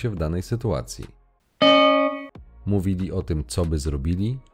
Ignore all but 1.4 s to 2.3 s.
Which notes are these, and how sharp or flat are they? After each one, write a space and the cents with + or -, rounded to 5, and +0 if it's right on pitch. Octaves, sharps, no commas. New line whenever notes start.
C#4 +0 D#5 -35